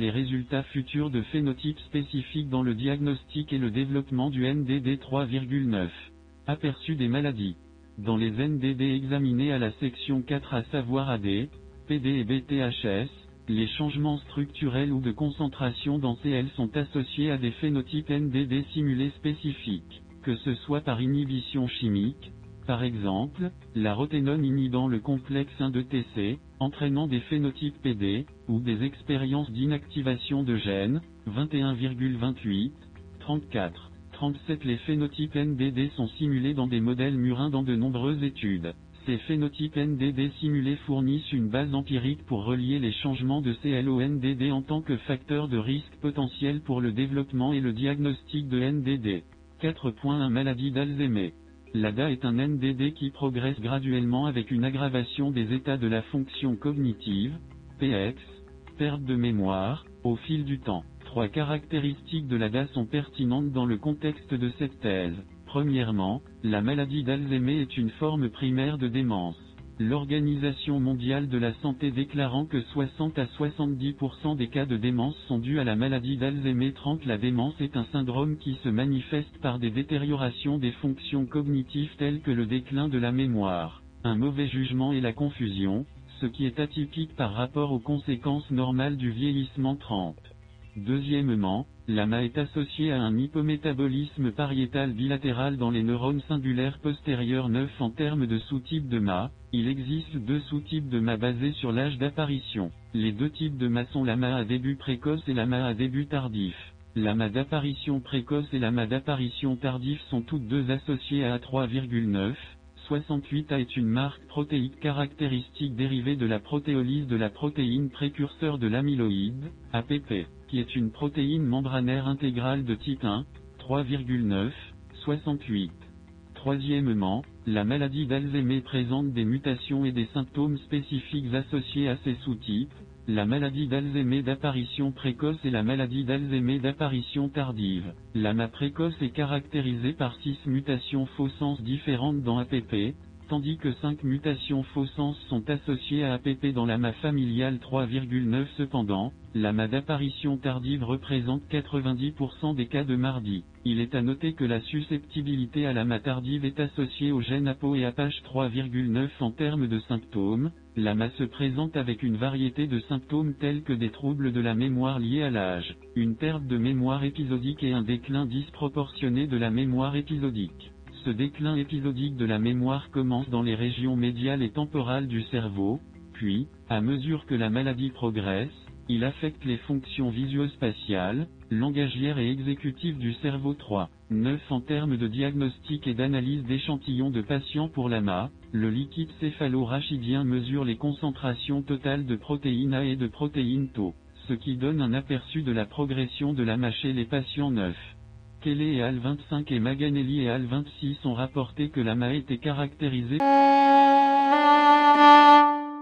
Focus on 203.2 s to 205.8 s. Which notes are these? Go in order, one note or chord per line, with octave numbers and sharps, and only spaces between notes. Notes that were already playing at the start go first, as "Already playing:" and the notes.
Already playing: C#4
D4
D4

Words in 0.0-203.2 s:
les résultats futurs de phénotypes spécifiques dans le diagnostic et le développement du NDD 3,9. Aperçu des maladies dans les NDD examinés à la section 4 à savoir AD, PD et BTHS, les changements structurels ou de concentration dans CL sont associés à des phénotypes NDD simulés spécifiques, que ce soit par inhibition chimique, par exemple, la roténone inhibant le complexe 1 de TC, entraînant des phénotypes PD, ou des expériences d'inactivation de gènes, 21,28, 34. 37 Les phénotypes NDD sont simulés dans des modèles murins dans de nombreuses études. Ces phénotypes NDD simulés fournissent une base empirique pour relier les changements de CL au NDD en tant que facteur de risque potentiel pour le développement et le diagnostic de NDD. 4.1 Maladie d'Alzheimer. L'ADA est un NDD qui progresse graduellement avec une aggravation des états de la fonction cognitive, PX, perte de mémoire, au fil du temps. Trois caractéristiques de l'ADA sont pertinentes dans le contexte de cette thèse. Premièrement, la maladie d'Alzheimer est une forme primaire de démence. L'Organisation mondiale de la santé déclarant que 60 à 70% des cas de démence sont dus à la maladie d'Alzheimer 30 La démence est un syndrome qui se manifeste par des détériorations des fonctions cognitives telles que le déclin de la mémoire, un mauvais jugement et la confusion, ce qui est atypique par rapport aux conséquences normales du vieillissement 30. Deuxièmement, l'AMA est associé à un hypométabolisme pariétal bilatéral dans les neurones singulaires postérieurs neufs en termes de sous-types de MA. Il existe deux sous-types de MA basés sur l'âge d'apparition. Les deux types de MA sont l'AMA à début précoce et l'AMA à début tardif. L'AMA d'apparition précoce et l'AMA d'apparition tardif sont toutes deux associées à A3,9. 68A est une marque protéique caractéristique dérivée de la protéolyse de la protéine précurseur de l'amyloïde, APP qui est une protéine membranaire intégrale de type 1, 3,9, 68. Troisièmement, la maladie d'Alzheimer présente des mutations et des symptômes spécifiques associés à ces sous-types, la maladie d'Alzheimer d'apparition précoce et la maladie d'Alzheimer d'apparition tardive. La MA précoce est caractérisée par six mutations faux sens différentes dans APP, tandis que 5 mutations faux sens sont associées à APP dans l'AMA familiale 3,9 cependant, l'AMA d'apparition tardive représente 90% des cas de mardi. Il est à noter que la susceptibilité à l'AMA tardive est associée au gène APO et APACH 3,9 en termes de symptômes, l'AMA se présente avec une variété de symptômes tels que des troubles de la mémoire liés à l'âge, une perte de mémoire épisodique et un déclin disproportionné de la mémoire épisodique. Ce déclin épisodique de la mémoire commence dans les régions médiales et temporales du cerveau, puis, à mesure que la maladie progresse, il affecte les fonctions visuospatiales, langagières et exécutives du cerveau 3. 9 En termes de diagnostic et d'analyse d'échantillons de patients pour l'AMA, le liquide céphalo-rachidien mesure les concentrations totales de protéines A et de protéines Tau, ce qui donne un aperçu de la progression de l'AMA chez les patients neufs. Kelly et Al25 et Maganelli et Al26 ont rapporté que l'AMA était caractérisée